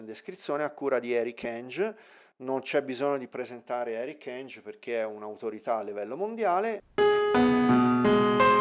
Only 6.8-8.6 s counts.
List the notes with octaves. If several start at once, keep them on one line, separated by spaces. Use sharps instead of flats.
G#4
B3
B2
G#3
C5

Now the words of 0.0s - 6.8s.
descrizione a cura di Eric Enge non c'è bisogno di presentare Eric Enge perché è un'autorità a livello mondiale,